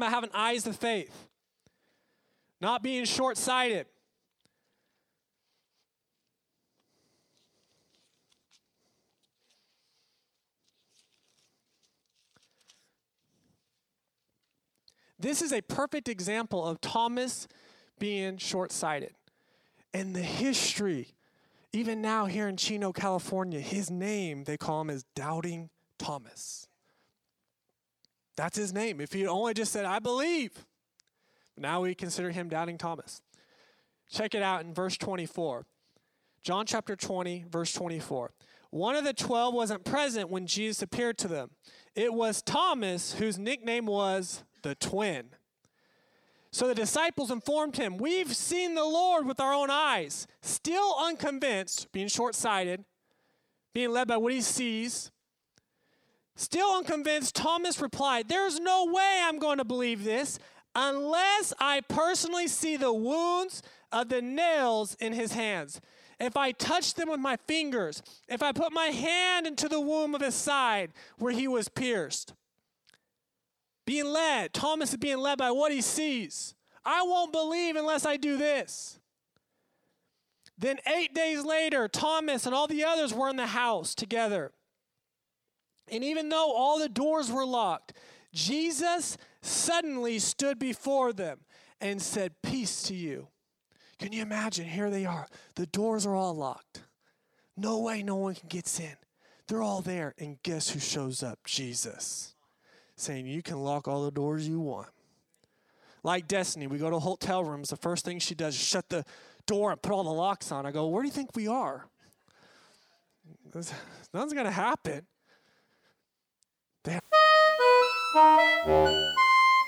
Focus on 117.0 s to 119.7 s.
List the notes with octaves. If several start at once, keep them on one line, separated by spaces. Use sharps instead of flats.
D#5
B4
E6
D#4
E5
D#2
F#6
C6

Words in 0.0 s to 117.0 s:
about having eyes of faith, not being short sighted. This is a perfect example of Thomas being short sighted. And the history, even now here in Chino, California, his name, they call him as Doubting Thomas. That's his name. If he only just said, I believe, now we consider him Doubting Thomas. Check it out in verse 24. John chapter 20, verse 24. One of the twelve wasn't present when Jesus appeared to them. It was Thomas, whose nickname was the twin. So the disciples informed him, We've seen the Lord with our own eyes. Still unconvinced, being short sighted, being led by what he sees. Still unconvinced, Thomas replied, There's no way I'm going to believe this unless I personally see the wounds of the nails in his hands. If I touch them with my fingers, if I put my hand into the wound of his side where he was pierced, being led. Thomas is being led by what he sees. I won't believe unless I do this. Then, eight days later, Thomas and all the others were in the house together. And even though all the doors were locked, Jesus suddenly stood before them and said, Peace to you. Can you imagine? Here they are. The doors are all locked. No way no one can get in. They're all there. And guess who shows up? Jesus saying you can lock all the doors you want. Like Destiny, we go to hotel rooms. The first thing she does is shut the door and put all the locks on. I go, Where do you think we are? Nothing's going to happen. They had